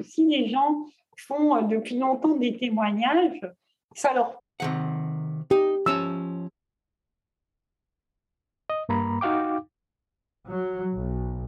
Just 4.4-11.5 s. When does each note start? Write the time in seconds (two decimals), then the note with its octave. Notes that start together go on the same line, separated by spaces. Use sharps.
4.60 C3 D#3 F#5
5.51 D#4 G4
5.86 F3 C#4 C#5 E6
8.70 D#5
8.89 G2 A#3 A#5 B5
9.21 D#4 F#4 F5 G5 D6
10.48 F#3
10.96 B1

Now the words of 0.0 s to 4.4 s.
si les gens font euh, depuis longtemps des témoignages, ça leur